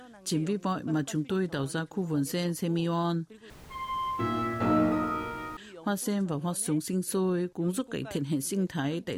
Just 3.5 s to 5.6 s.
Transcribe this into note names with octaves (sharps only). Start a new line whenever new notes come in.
C6
A#2 E5
B1 A#3 D#4 E6
A#4 D#6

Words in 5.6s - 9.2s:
Hoa sen và hoa súng sinh sôi cũng giúp cải thiện hệ sinh thái tại